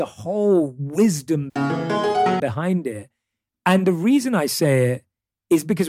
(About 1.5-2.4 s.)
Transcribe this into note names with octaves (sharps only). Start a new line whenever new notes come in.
C#3
E3
G#3
G#4
F#5
F#3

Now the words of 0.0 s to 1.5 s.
a whole wisdom